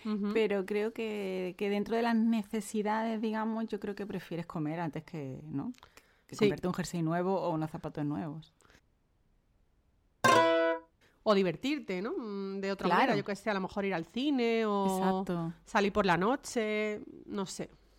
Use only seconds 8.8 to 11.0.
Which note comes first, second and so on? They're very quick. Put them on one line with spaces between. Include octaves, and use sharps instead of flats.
C5 F4 E4 B4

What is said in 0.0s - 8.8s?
pero creo que, que, dentro de las necesidades, digamos, yo creo que prefieres comer antes que, ¿no? Que comprarte un jersey nuevo o unos zapatos nuevos